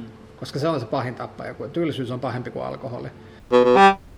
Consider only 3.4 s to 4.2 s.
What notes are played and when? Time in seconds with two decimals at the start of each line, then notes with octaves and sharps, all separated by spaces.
3.52 B2
3.64 B2
3.77 G3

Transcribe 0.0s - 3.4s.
Mm. Koska se on se pahin tappaja, kun tylsyys on pahempi kuin alkoholi.